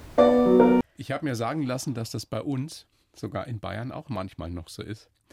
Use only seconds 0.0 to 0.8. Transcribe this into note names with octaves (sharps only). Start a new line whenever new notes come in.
B3 D5
F#3
A#4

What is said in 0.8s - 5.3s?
Ich habe mir sagen lassen, dass das bei uns, sogar in Bayern, auch manchmal noch so ist,